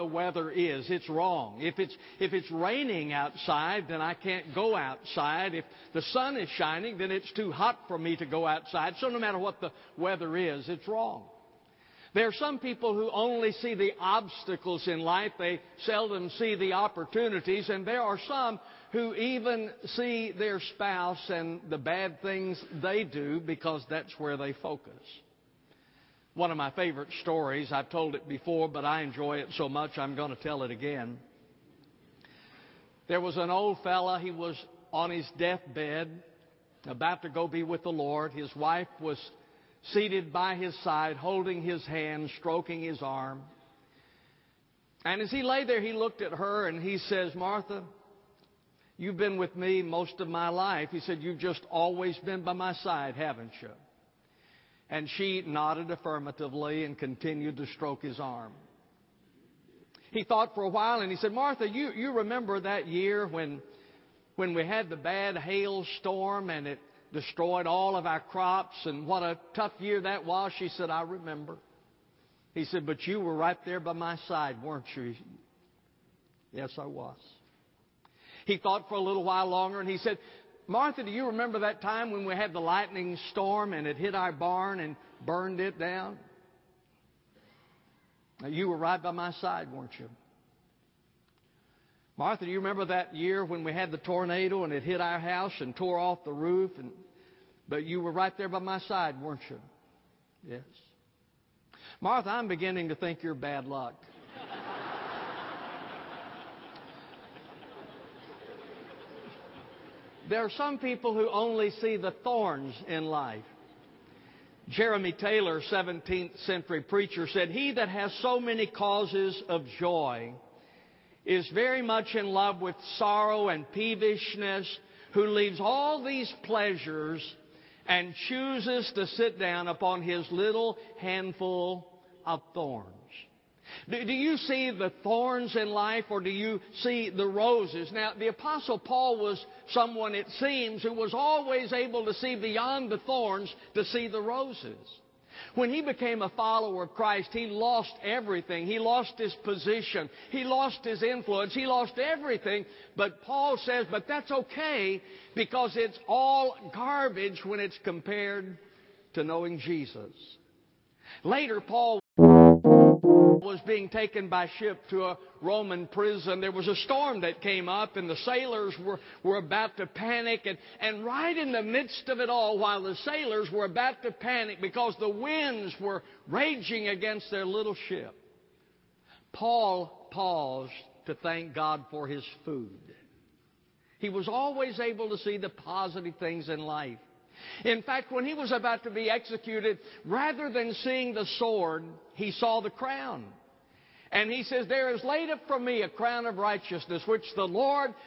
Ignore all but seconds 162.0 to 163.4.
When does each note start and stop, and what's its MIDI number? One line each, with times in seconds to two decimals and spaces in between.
162.19 162.50 40
162.65 162.89 51
162.65 162.89 53
162.65 162.89 58
162.65 162.89 60
163.04 163.33 51
163.04 163.33 53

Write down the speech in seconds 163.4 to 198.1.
was being taken by ship to a Roman prison. There was a storm that came up, and the sailors were, were about to panic. And, and right in the midst of it all, while the sailors were about to panic because the winds were raging against their little ship, Paul paused to thank God for his food. He was always able to see the positive things in life. In fact, when he was about to be executed, rather than seeing the sword, he saw the crown. And he says, There is laid up for me a crown of righteousness, which the Lord,